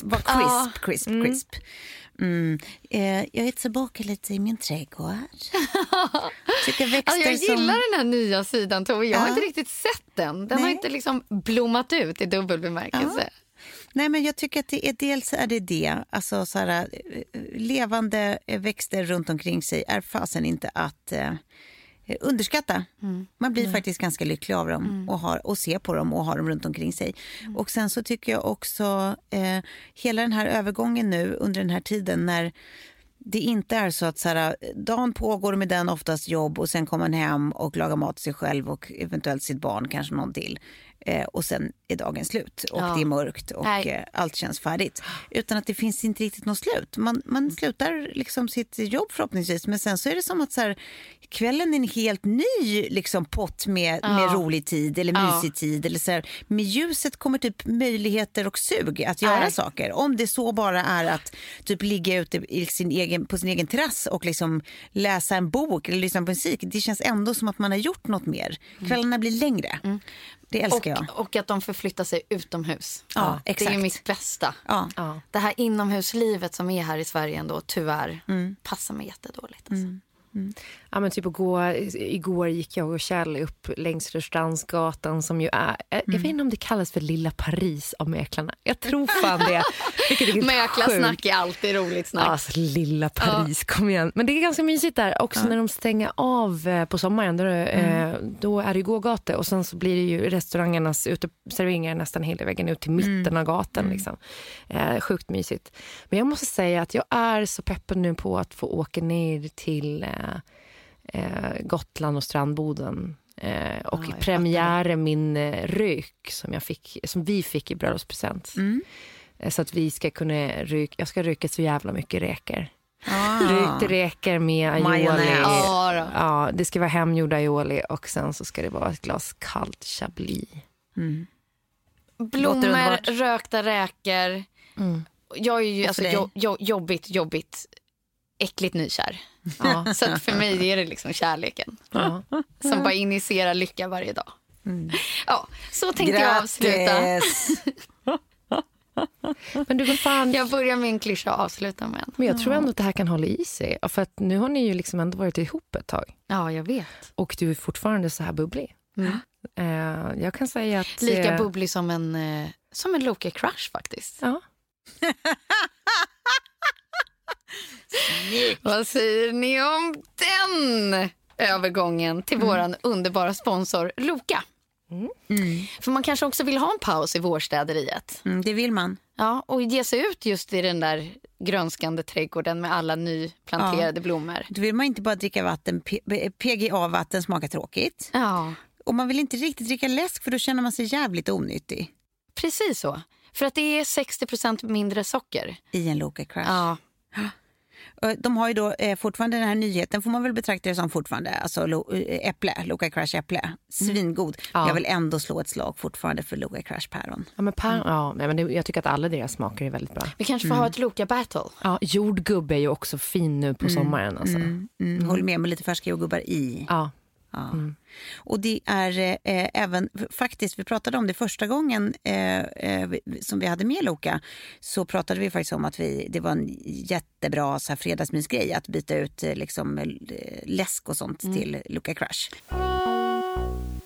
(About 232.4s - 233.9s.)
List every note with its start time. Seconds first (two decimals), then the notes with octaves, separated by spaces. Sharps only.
232.51 C2 F#4
232.86 A#3
233.36 B1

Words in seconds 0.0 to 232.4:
Var crisp, crisp, crisp. Mm. Eh, jag är tillbaka lite i min trädgård. Alltså jag som... gillar den här nya sidan Tove. Jag har Ja. inte riktigt sett den. Den har Nej. inte liksom blommat ut i dubbel bemärkelse. Nej, men jag tycker att det är, dels är det det, alltså så här, eh, levande eh, växter runt omkring sig är fasen inte att eh, underskatta. Man blir faktiskt ganska lycklig av dem och, har, och ser på dem och har dem runt omkring sig. Och sen så tycker jag också eh, hela den här övergången nu under den här tiden när det inte är så att så här, dagen pågår med den oftast jobb och sen kommer man hem och lagar mat till sig själv och eventuellt sitt barn, kanske någon till. Eh, och sen är dagen slut och Ja. det är mörkt och eh, allt känns färdigt. Utan att det finns inte riktigt något slut. Man, man slutar liksom sitt jobb förhoppningsvis men sen så är det som att så här, kvällen är en helt ny liksom, pott med, med rolig tid eller Ja. mysig tid. Eller så här, med ljuset kommer typ möjligheter och sug att göra Nej. saker. Om det så bara är att typ ligga ute i sin egen, på sin egen terrass och liksom läsa en bok eller lyssna på musik. Det känns ändå som att man har gjort något mer. Kvällarna blir längre. Det älskar jag. Och, och att de förflyttar sig utomhus. Ja, Det är exakt. ju mitt bästa. Ja. Ja. Det här inomhuslivet som är här i Sverige ändå, tyvärr, Mm. passar mig jättedåligt. Alltså. Ja, men typ igår, igår gick jag och Kjell upp längs Rörstrandsgatan som ju är... Jag vet inte om det kallas för Lilla Paris av mäklarna. Jag tror fan det. Vilket är Mäklarsnack är alltid roligt snack. Alltså lilla Paris, kom igen. Men det är ganska mysigt där. Också när de stänger av eh, på sommaren. Då, eh, då är det gågata och sen så blir det ju restaurangernas uteserveringar nästan hela vägen ut till mitten av gatan. Liksom. Eh, sjukt mysigt. Men jag måste säga att jag är så peppad nu på att få åka ner till eh, Gotland och strandboden. Eh, och Ja, jag premiära min eh, rök som, jag fick, som vi fick i bröllopspresent. Eh, Så att vi ska kunna ryka, jag ska ryka så jävla mycket räkor. Ah. Rykte räkor med aioli. Majonnäs. Ja, det ska vara hemgjord aioli och sen så ska det vara ett glas kallt chablis. Låter Blommor, rökta räkor. Jag är ju alltså, jo, jo, jobbigt, jobbigt, äckligt nykär. Ja. Så för mig är det liksom kärleken Ja. som bara initierar lycka varje dag. Ja, så tänkte jag avsluta. Grattis! Men du, vad fan, Jag börjar med en klyscha och avslutar med en. men jag tror ändå att det här kan hålla i sig. För att nu har ni ju liksom ändå varit ihop ett tag. Ja, jag vet. Och du är fortfarande så här bubblig. Eh, jag kan säga att... Lika eh, bubblig som en, som en Loka-crush faktiskt. Ja. Vad säger ni om den övergången till våran underbara sponsor Loka? För man kanske också vill ha en paus i vårstäderiet. Mm, det vill man. Ja, och ge sig ut just i den där grönskande trädgården med alla nyplanterade blommor. Då vill man inte bara dricka vatten, PGA-vatten smakar tråkigt. Ja, Och man vill inte riktigt dricka läsk för då känner man sig jävligt onyttig precis så. För att det är 60% mindre socker. i en Loka Crush. Ja, De har ju då eh, fortfarande den här nyheten, får man väl betrakta det som fortfarande, alltså lo, eh, äpple, Loka Crush äpple. Svingod. Ja. Jag vill ändå slå ett slag fortfarande för Loka Crush päron. Ja, men, per, ja, nej, men det, jag tycker att alla deras smaker är väldigt bra. vi kanske får ha ett Loka-battle. Ja, jordgubbe är ju också fin nu på sommaren. Alltså. Mm, Håller med med lite färska jordgubbar i. Ja. Ja. Och det är eh, även, faktiskt, vi pratade om det första gången eh, eh, som vi hade med Loka, så pratade vi faktiskt om att vi, det var en jättebra så här, fredagsmysgrej att byta ut eh, liksom, eh, läsk och sånt till Loka Crush.